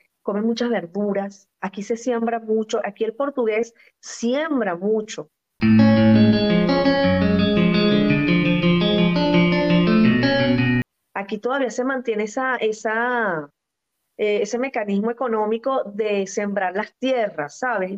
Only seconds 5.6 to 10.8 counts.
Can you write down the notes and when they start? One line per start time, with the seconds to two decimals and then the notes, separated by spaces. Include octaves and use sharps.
5.62 A2
5.79 C#4
5.97 A2
6.15 G#3
6.33 G#3
6.50 F3
6.69 C#4
6.85 C#4
7.04 F#2
7.22 G#3
7.39 G#3
7.57 F3
7.74 G#3
7.92 D3
8.10 D3
8.28 F3
8.45 F3
8.63 F3
8.81 G#3
8.98 F3
9.16 D4
9.34 F3
9.52 D4
9.70 F3
9.87 A3
10.05 B2
10.23 C#4
10.40 B2
10.58 B2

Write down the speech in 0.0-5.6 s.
come muchas verduras. Aquí se siembra mucho. Aquí el portugués siembra mucho.